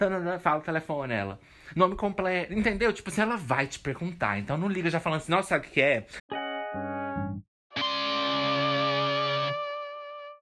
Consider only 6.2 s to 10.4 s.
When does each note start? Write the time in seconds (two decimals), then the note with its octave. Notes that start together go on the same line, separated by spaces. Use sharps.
6.32 C#4 G#4 D#5 F#5
6.74 G2 C#4
7.16 A1 G2
7.77 C#3 D5 C6